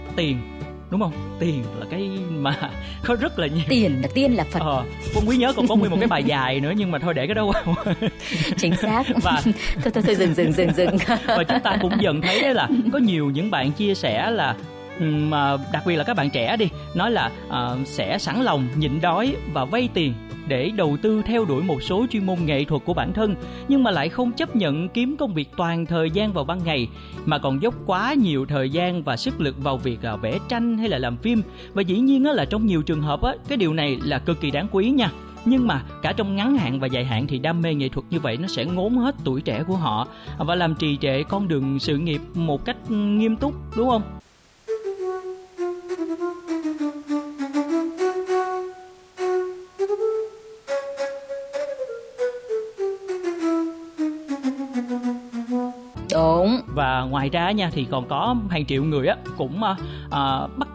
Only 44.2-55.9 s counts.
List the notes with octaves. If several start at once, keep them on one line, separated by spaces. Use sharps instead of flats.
A4
G4
F#4
F4
F#4
E4
E4
F4
E4
D#4
D4
D4
C#4
D4
E4
F#4
F#4
F#4
G4
G#4
A4
C#5
C#5
C#5
C#5
D5
C#5
C5
A#4
B4
A4
G4
F#4
F4
E4
D#4
C#4
C4
C#4
B3
B3
B3
A#3
B3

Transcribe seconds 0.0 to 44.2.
tiền đúng không tiền là cái mà có rất là nhiều tiền là tiên là phật ờ, con quý nhớ còn có nguyên một cái bài dài nữa nhưng mà thôi để cái đó qua chính xác và thôi thôi thôi dừng dừng dừng dừng và chúng ta cũng dần thấy đấy là có nhiều những bạn chia sẻ là mà đặc biệt là các bạn trẻ đi nói là uh, sẽ sẵn lòng nhịn đói và vay tiền để đầu tư theo đuổi một số chuyên môn nghệ thuật của bản thân nhưng mà lại không chấp nhận kiếm công việc toàn thời gian vào ban ngày mà còn dốc quá nhiều thời gian và sức lực vào việc uh, vẽ tranh hay là làm phim. Và dĩ nhiên á, là trong nhiều trường hợp á, cái điều này là cực kỳ đáng quý nha. Nhưng mà cả trong ngắn hạn và dài hạn thì đam mê nghệ thuật như vậy nó sẽ ngốn hết tuổi trẻ của họ và làm trì trệ con đường sự nghiệp một cách nghiêm túc đúng không?